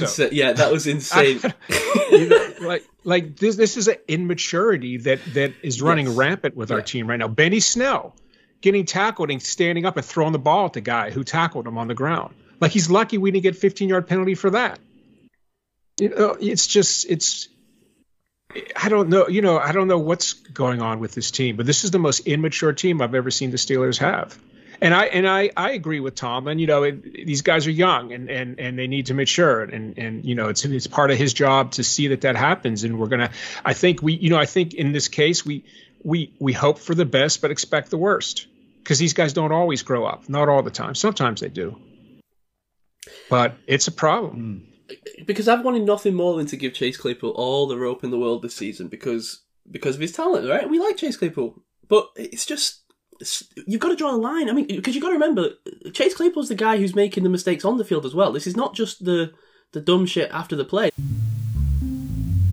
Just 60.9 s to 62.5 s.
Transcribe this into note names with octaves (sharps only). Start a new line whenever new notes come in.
C#3
A2
C#2
C4
A1
F#2